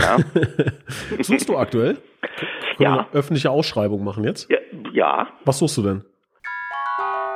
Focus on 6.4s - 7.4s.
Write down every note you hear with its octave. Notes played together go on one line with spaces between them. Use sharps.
B5 F6 G#6 A6 C#7
F5 G#5 C#6
B5 C#6 F6 F#6
G4 F5 G5 A5 D#6 F#6
E5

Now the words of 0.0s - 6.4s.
Ja. Suchst du aktuell? Können ja. öffentliche Ausschreibung machen jetzt? Ja, ja. Was suchst du denn?